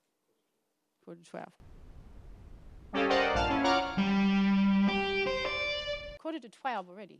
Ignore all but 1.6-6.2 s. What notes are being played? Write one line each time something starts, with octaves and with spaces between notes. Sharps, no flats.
G3 C#4 G4 A4 D#5 F5
A#4 C5 D5 D#5 F#5 G5
A#1 G2 F5 A5 F6
C#4 E4
F4 C#5 F#5 A#5 D6 F6
G3
G4
C5
D5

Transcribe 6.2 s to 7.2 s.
Quarter to 12 already.